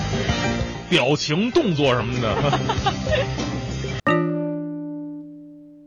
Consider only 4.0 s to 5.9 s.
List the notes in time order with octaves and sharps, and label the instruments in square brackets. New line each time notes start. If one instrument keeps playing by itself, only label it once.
[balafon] E3 F4 D5 [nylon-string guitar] D4